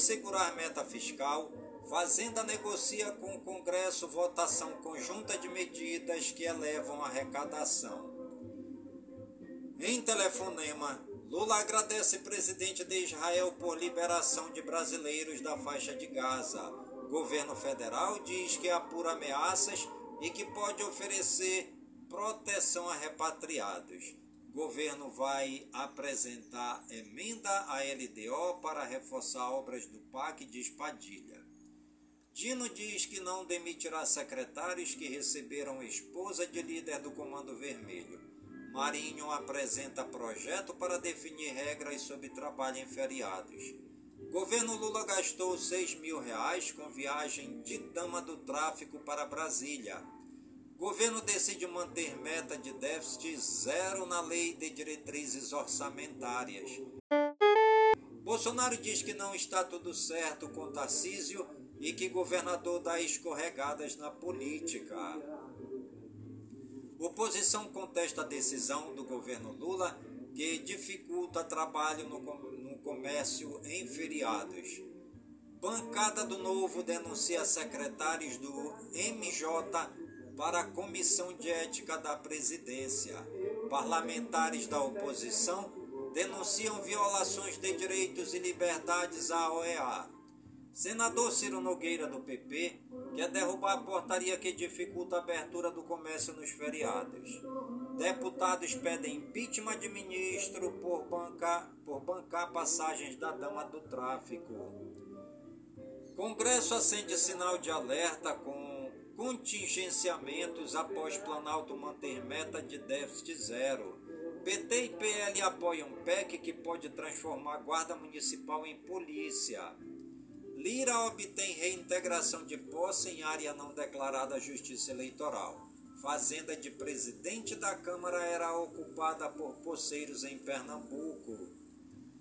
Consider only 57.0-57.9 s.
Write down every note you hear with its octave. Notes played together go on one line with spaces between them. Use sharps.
D4
G#4
A4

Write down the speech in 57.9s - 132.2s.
Bolsonaro diz que não está tudo certo com Tarcísio e que governador dá escorregadas na política. Oposição contesta a decisão do governo Lula que dificulta trabalho no, com- no comércio em feriados. Bancada do Novo denuncia secretários do MJ para a Comissão de Ética da Presidência. Parlamentares da oposição denunciam violações de direitos e liberdades à OEA. Senador Ciro Nogueira, do PP, quer derrubar a portaria que dificulta a abertura do comércio nos feriados. Deputados pedem impeachment de ministro por bancar, por bancar passagens da dama do tráfico. Congresso acende sinal de alerta com contingenciamentos após Planalto manter meta de déficit zero. PT e PL apoiam PEC que pode transformar a Guarda Municipal em polícia. Lira obtém reintegração de posse em área não declarada à Justiça Eleitoral. Fazenda de presidente da Câmara era ocupada por poceiros em Pernambuco.